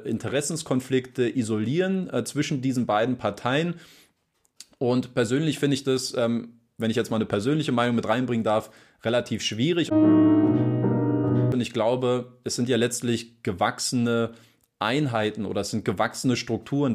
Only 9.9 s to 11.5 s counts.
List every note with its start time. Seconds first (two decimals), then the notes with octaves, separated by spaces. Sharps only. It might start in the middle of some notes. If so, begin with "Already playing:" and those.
Already playing: A2 D#4
10.02 F#3 A3 D4
10.43 B2
10.83 G3 A#3 D4
11.23 B2